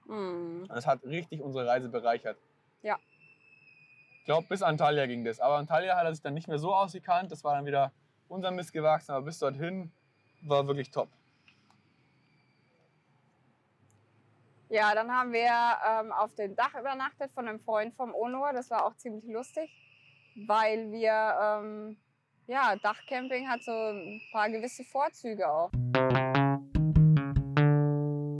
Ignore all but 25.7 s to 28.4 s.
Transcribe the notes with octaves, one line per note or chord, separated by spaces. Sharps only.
B2
C3
B2
C3
C#3
D#3
D#3
C#3
C#3
D3